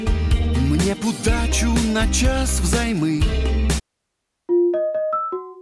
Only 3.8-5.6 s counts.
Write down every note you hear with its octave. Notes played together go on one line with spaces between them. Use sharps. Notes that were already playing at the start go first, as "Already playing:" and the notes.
F4
D#5
D#5
E6
F#4